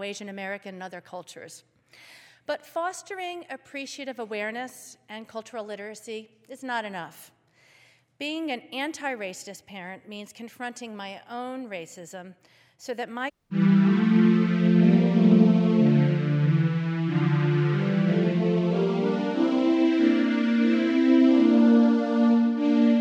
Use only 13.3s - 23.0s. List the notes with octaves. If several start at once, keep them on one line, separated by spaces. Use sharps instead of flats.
E3 G3
F3 A3
G3 A#3
F3 A3
D3 F3
D3
E3
D3 F3
E3 G3
F3 A3
F3 A3
G3 A#3
A#3 D4
C4 E4
A#3 D4
C4 E4
A#3 D4
A#3 D4